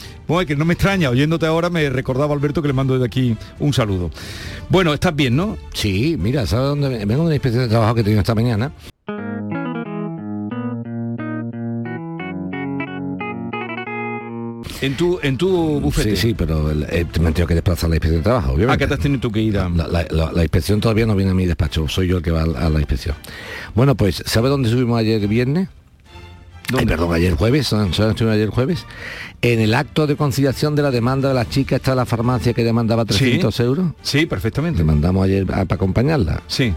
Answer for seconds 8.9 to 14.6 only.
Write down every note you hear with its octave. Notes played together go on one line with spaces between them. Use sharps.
G#3
G#2 A#3
E3 C#4
B3
A#3
E3 G#3
G#2
A#2 B3
A#2
A#2 D#4
A#2
E3 F#4
F#2 F#4
C#3 F#4
E4
F#2 F#4
A#2 G#4
A#2 G#4
F#4
E4
F#4
A#2 G#4
A#2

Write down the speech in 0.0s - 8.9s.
bueno, que no me extraña, oyéndote ahora me recordaba Alberto que le mando desde aquí un saludo. Bueno, estás bien, ¿no? Sí, mira, ¿sabes dónde vengo de una inspección de trabajo que he tenido esta mañana?